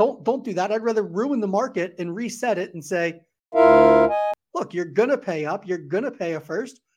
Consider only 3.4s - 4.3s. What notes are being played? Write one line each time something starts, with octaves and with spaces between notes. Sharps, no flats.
D2 E4 F4 A#4 E5 F5
D#5 G#5